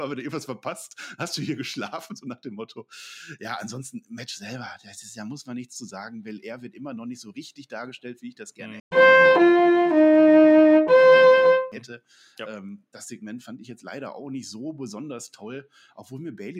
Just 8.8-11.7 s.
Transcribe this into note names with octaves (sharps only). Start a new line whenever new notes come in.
C5
F4
D#4
C5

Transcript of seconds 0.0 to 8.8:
Aber du irgendwas verpasst? Hast du hier geschlafen? So nach dem Motto. Ja, ansonsten, Match selber, das ist, da muss man nichts zu sagen will, er wird immer noch nicht so richtig dargestellt, wie ich das gerne mhm.